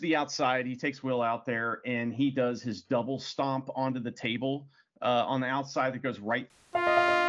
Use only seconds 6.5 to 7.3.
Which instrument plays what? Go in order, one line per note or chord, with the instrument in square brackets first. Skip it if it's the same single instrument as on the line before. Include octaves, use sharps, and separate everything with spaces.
[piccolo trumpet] F4 [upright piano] F5
[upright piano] D#5
F5
D#5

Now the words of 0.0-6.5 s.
to the outside. He takes Will out there and he does his double stomp onto the table uh, on the outside that goes right